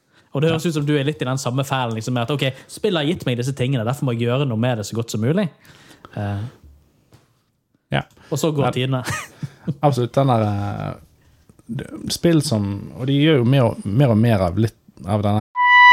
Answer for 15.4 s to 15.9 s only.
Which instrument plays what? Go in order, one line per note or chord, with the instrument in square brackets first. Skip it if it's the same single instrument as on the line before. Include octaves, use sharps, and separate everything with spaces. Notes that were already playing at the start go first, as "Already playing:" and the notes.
[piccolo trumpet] B5